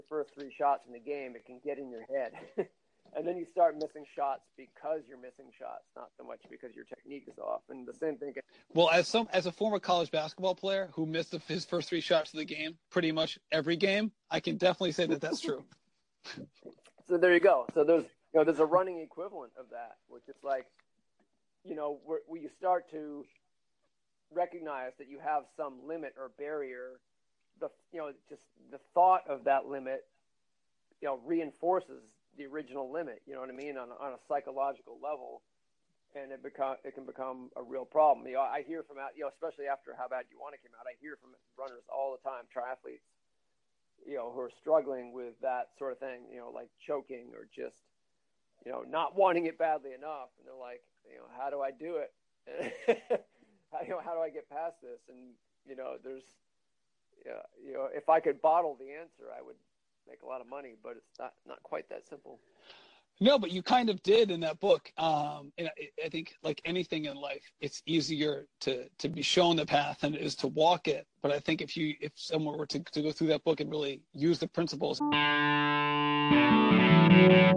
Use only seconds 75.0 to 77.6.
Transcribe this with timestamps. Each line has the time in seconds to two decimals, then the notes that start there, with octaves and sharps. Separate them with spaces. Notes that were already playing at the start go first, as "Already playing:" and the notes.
Already playing: D4
75.13 D3
76.31 B2 D4
76.51 A3
76.71 A2 F#3
76.79 B2
76.87 A2 E3
77.10 A2 F#3
77.30 A2